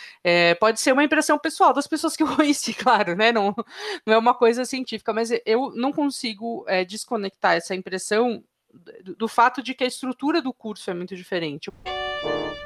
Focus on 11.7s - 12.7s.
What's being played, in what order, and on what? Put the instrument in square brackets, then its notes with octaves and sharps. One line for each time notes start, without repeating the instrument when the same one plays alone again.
[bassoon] F#4 [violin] D5
[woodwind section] A#2 D3 D#3 [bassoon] G#3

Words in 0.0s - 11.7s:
É, pode ser uma impressão pessoal das pessoas que eu conheci, claro, né? Não, não é uma coisa científica, mas eu não consigo é, desconectar essa impressão do fato de que a estrutura do curso é muito diferente.